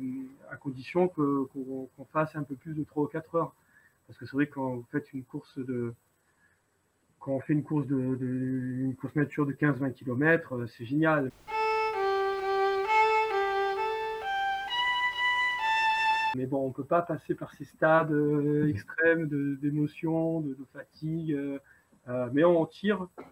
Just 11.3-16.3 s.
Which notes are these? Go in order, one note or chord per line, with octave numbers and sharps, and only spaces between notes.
A4
G4
G4
A4
G4
A4
G5
B5
B5
A5